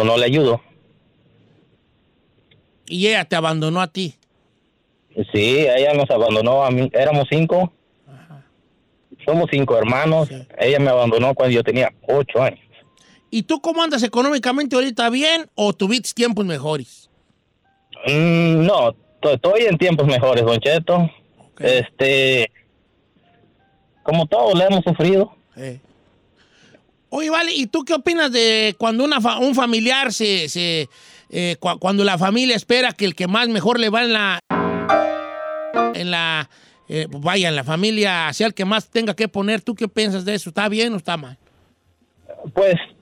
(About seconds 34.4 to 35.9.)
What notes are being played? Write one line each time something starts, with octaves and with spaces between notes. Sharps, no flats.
A#1 F#2
D#4 D5 E5 F5 G5 D6
A#3 F4 D6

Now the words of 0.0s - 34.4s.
no le ayudo. Y ella te abandonó a ti. Sí, ella nos abandonó a mí, éramos cinco. Somos cinco hermanos. Sí. Ella me abandonó cuando yo tenía ocho años. ¿Y tú cómo andas económicamente ahorita? ¿Bien o tuviste tiempos mejores? Mm, no, to- estoy en tiempos mejores, Don Cheto. Este, como todos le hemos sufrido. Oye, vale, ¿y tú qué opinas de cuando una fa- un familiar se, se eh, cua- cuando la familia espera que el que más mejor le va en la,